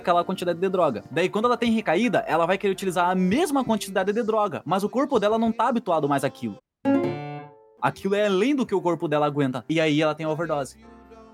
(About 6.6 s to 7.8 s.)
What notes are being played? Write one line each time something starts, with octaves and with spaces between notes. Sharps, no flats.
C#4
F4
D3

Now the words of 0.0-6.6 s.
aquela quantidade de droga. Daí quando ela tem recaída, ela vai querer utilizar a mesma quantidade de droga, mas o corpo dela não tá habituado mais àquilo.